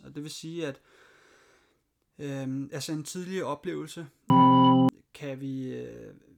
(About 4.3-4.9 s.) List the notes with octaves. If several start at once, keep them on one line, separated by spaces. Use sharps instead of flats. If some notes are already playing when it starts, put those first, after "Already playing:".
Already playing: C3 F3 C4 B5